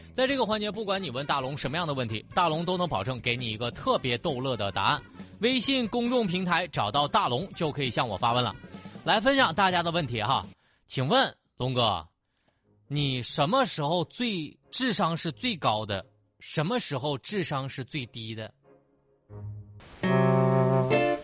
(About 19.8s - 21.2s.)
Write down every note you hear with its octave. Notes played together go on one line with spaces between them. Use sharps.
C3 F#3
D4 F4 A4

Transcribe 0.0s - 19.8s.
在这个环节，不管你问大龙什么样的问题，大龙都能保证给你一个特别逗乐的答案。微信公众平台找到大龙就可以向我发问了，来分享大家的问题哈。请问龙哥，你什么时候最智商是最高的？什么时候智商是最低的？